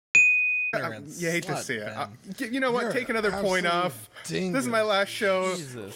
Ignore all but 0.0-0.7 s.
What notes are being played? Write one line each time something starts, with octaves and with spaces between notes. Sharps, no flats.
D#7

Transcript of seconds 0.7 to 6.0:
I, you hate to see it. Ben. Uh, you know what? You're Take another point absolute off. This is my last show. Jesus.